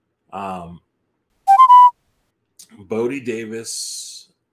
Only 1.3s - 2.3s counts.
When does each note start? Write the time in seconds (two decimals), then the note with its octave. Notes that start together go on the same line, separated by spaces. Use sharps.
1.48 G5
1.58 C6
1.68 B5